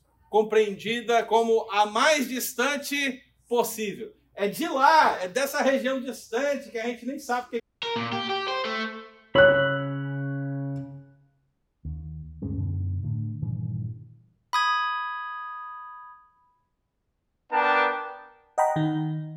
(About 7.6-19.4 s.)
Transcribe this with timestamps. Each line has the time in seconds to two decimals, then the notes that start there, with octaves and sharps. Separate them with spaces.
7.83 A#4
7.96 A#2
8.12 G4
8.29 G4
8.48 C5
8.64 A3
9.35 C#3 C#5 B5 E6 F#6
11.85 D#2
12.42 D2 G2 G#3 C#4
12.57 F#2 B2 D3
13.03 A2 D3
13.42 G2 A#2 D#3 E3
14.53 B5 D#6 G#6
17.51 B3 D4 A#4 G5 A5
18.58 D#5 F#5 G5 A#5 B5
18.76 D#3 D#4